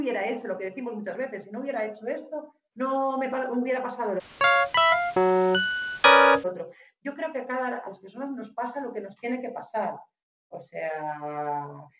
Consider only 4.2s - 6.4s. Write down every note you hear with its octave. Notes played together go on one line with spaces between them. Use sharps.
C#5 F5
E5 B5
F5
F#3
F#6
C#4 A#4 B4 D5 D#6 G#6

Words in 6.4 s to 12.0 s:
otro. Yo creo que a cada las personas nos pasa lo que nos tiene que pasar. O sea,